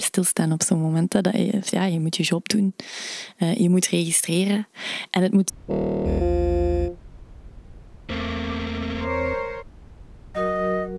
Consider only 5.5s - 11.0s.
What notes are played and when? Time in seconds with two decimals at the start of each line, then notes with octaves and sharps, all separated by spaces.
5.69 D#1
6.06 A1 D#2
6.21 F3
8.10 E2 A3 A#3 C4 D6
8.97 A#4 C5 C#5
10.35 F#3 F#4 A#4 D#5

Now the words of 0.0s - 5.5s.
stilstaan op zo'n moment. Dat je, ja, je moet je job doen. Uh, je moet registreren. En het moet